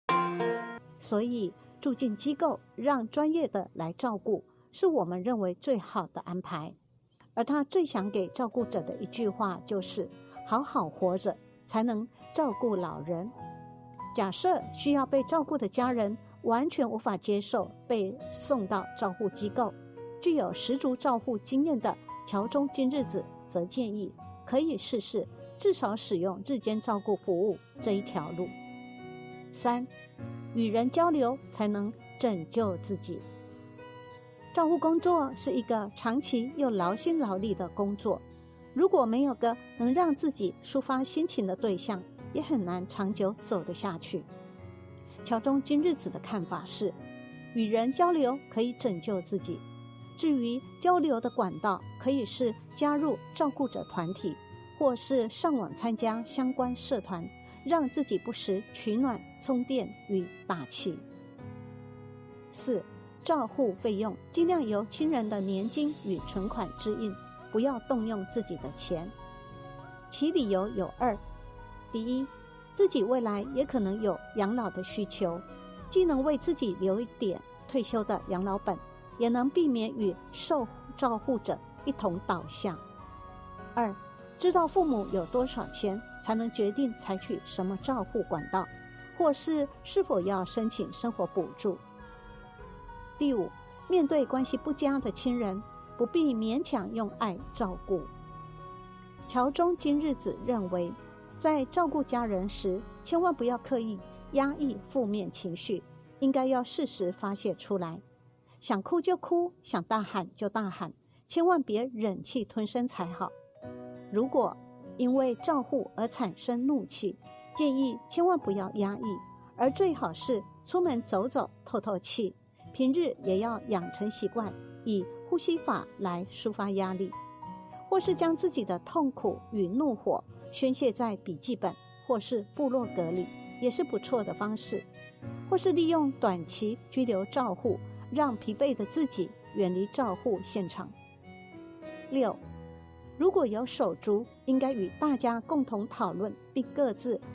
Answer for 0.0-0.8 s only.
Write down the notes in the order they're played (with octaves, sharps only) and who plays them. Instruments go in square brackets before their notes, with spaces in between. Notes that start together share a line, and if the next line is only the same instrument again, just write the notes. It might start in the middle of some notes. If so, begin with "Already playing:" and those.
[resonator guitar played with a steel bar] F3 [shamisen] C4
[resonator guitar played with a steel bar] A#3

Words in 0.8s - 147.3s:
所以住进机构，让专业的来照顾，是我们认为最好的安排。而他最想给照顾者的一句话就是：“好好活着，才能照顾老人。”假设需要被照顾的家人完全无法接受被送到照护机构，具有十足照护经验的桥中金日子则建议可以试试，至少使用日间照顾服务这一条路。三，与人交流才能拯救自己。照护工作是一个长期又劳心劳力的工作，如果没有个能让自己抒发心情的对象，也很难长久走得下去。乔中今日子的看法是，与人交流可以拯救自己。至于交流的管道，可以是加入照顾者团体，或是上网参加相关社团，让自己不时取暖、充电与打气。四。照护费用尽量由亲人的年金与存款支应，不要动用自己的钱。其理由有二：第一，自己未来也可能有养老的需求，既能为自己留一点退休的养老本，也能避免与受照护者一同倒下。二，知道父母有多少钱，才能决定采取什么照护管道，或是是否要申请生活补助。第五，面对关系不佳的亲人，不必勉强用爱照顾。桥中今日子认为，在照顾家人时，千万不要刻意压抑负面情绪，应该要适时发泄出来。想哭就哭，想大喊就大喊，千万别忍气吞声才好。如果因为照护而产生怒气，建议千万不要压抑，而最好是出门走走、透透气。平日也要养成习惯，以呼吸法来抒发压力，或是将自己的痛苦与怒火宣泄在笔记本或是部落格里，也是不错的方式。或是利用短期拘留照护。让疲惫的自己远离照护现场。六，如果有手足，应该与大家共同讨论，并各自